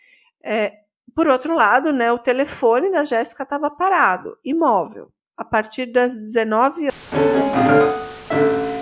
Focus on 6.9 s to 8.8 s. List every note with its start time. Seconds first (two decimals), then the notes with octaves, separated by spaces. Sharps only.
7.12 E2 D3 C#4 A4
7.33 G#3 C#4 G#4
7.53 A#1 C3 F5 D#6
7.65 D2 D3 C#5 F5 F6
7.80 F#5 D#6
8.30 A1 D3 E5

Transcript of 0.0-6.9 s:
É, por outro lado, né, o telefone da Jéssica estava parado, imóvel, a partir das 19